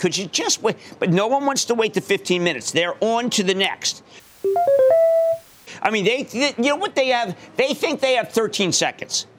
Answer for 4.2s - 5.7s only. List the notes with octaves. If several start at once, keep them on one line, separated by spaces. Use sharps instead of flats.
G4
F5
C#5
C5
E5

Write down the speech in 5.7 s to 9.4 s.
I mean, they, they you know what they have? They think they have 13 seconds.